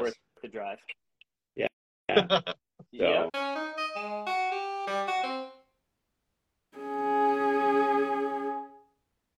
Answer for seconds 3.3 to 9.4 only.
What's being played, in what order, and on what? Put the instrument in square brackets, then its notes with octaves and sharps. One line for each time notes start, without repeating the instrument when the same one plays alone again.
[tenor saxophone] C#4
D#4
D#5
G#3
F#4
G4
G3
F#4
C4
[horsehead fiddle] C#4 G#4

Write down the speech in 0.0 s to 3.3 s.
worth the drive. Yeah. yeah.